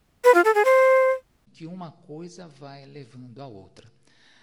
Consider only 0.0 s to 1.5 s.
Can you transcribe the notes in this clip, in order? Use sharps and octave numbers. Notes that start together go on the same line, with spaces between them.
B4
F4
A4
G#4
C5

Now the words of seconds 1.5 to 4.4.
que uma coisa vai levando a outra.